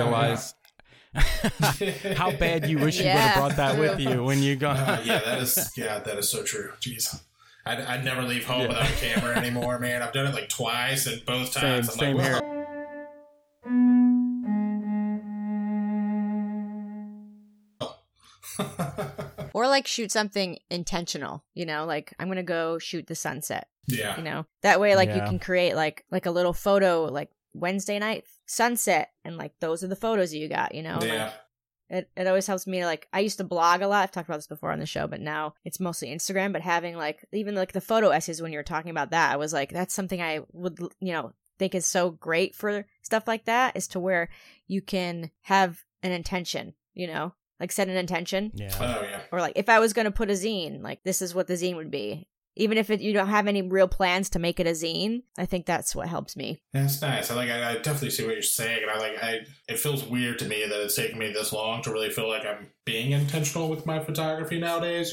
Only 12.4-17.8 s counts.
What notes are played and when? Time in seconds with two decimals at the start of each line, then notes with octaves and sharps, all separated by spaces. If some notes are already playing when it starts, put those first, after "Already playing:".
Already playing: D4
13.64 B3
14.44 G#3
14.83 G#3
15.23 G#3